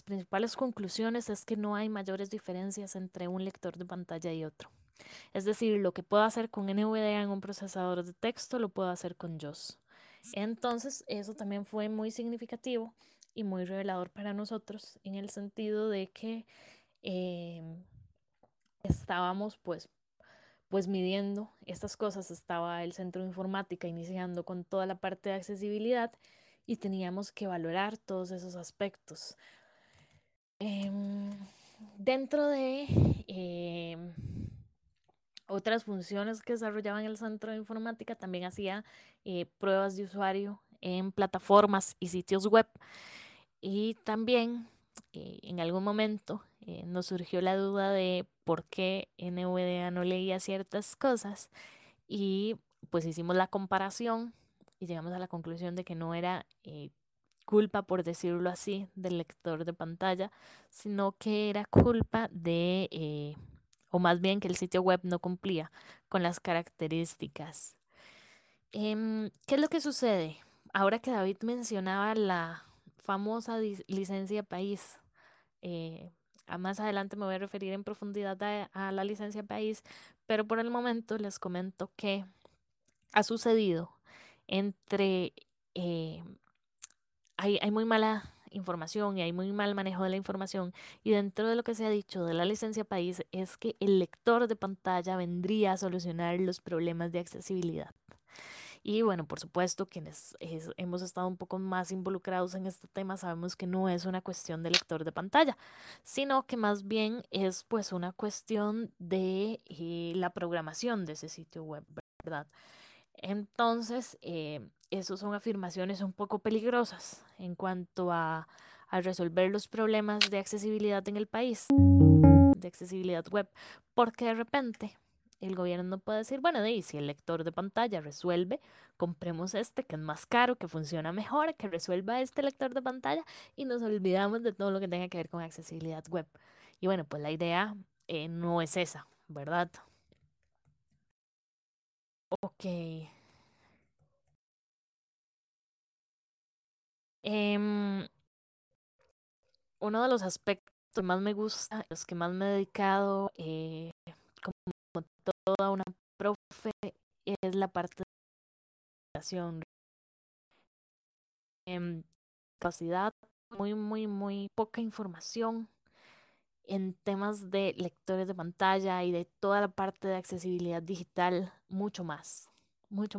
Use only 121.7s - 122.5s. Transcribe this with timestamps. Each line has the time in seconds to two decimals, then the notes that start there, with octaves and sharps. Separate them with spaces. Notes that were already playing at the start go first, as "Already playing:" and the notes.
Already playing: C#4
121.78 F#2
122.00 D#3
122.23 F2 C#4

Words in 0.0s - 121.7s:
principales conclusiones es que no hay mayores diferencias entre un lector de pantalla y otro. Es decir, lo que puedo hacer con NVDA en un procesador de texto lo puedo hacer con JOS. Entonces, eso también fue muy significativo y muy revelador para nosotros en el sentido de que em, estábamos pues pues midiendo estas cosas estaba el centro de informática iniciando con toda la parte de accesibilidad y teníamos que valorar todos esos aspectos. Em, dentro de em, otras funciones que desarrollaban el centro de informática, también hacía eh, pruebas de usuario en plataformas y sitios web. Y también eh, en algún momento eh, nos surgió la duda de por qué NVDA no leía ciertas cosas y pues hicimos la comparación y llegamos a la conclusión de que no era eh, culpa, por decirlo así, del lector de pantalla, sino que era culpa de, o más bien que el sitio web no cumplía con las características. Em, ¿Qué es lo que sucede? Ahora que David mencionaba la famosa licencia país. Eh, más adelante me voy a referir en profundidad a, la licencia país, pero por el momento les comento que ha sucedido entre... Eh, hay, hay muy mala información y hay muy mal manejo de la información y dentro de lo que se ha dicho de la licencia país es que el lector de pantalla vendría a solucionar los problemas de accesibilidad. Y bueno, por supuesto, quienes hemos estado un poco más involucrados en este tema sabemos que no es una cuestión de lector de pantalla, sino que más bien es pues una cuestión de eh, la programación de ese sitio web, ¿verdad? Entonces, eh, esas son afirmaciones un poco peligrosas en cuanto a, a, resolver los problemas de accesibilidad en el país,